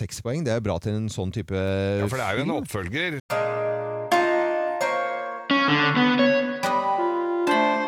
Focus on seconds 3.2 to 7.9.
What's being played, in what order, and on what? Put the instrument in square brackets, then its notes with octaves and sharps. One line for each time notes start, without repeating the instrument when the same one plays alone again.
[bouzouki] A#2 G#3 D4
[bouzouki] D4 D#4 [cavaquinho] F4
[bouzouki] A#3 C5 C#5
[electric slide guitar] C#4
D3
B3
C#5
[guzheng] G3 B4 D#5 [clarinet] B5
[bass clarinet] F4
[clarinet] A3 [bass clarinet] D4 [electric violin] C5 [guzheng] A5 B5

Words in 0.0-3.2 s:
seks poeng. Det er bra til en sånn type Ja, for det er jo en oppfølger,